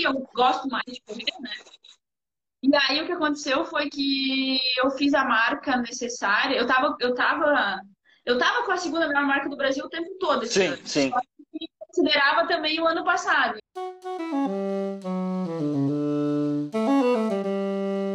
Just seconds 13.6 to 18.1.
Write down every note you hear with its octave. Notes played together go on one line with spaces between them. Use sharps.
F#4
F#4
E4
C#4
G3
F#3
E3
D3
C#3
D3
A3
C#4
B3
A3
G3
G3